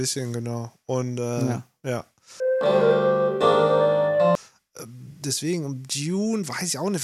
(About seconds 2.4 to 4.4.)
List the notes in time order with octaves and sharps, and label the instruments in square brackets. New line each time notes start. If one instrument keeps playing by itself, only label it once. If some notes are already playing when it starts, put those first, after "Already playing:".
Already playing: [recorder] C5
[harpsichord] D2 D3 G3 [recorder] D5
[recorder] C5
A#4
C5
G4
[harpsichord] G#2 D#3 A#3 D4 [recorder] G#4
[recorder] A#4
C5
D5
[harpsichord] F3